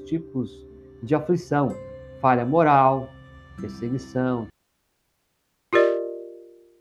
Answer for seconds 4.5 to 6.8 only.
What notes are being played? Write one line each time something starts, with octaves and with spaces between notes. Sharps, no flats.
F4 G4 A#4 D5 D#5